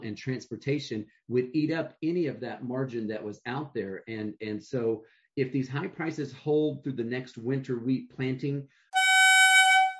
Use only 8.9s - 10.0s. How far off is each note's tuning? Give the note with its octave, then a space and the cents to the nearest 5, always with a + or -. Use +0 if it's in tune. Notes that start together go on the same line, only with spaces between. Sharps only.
F#5 +40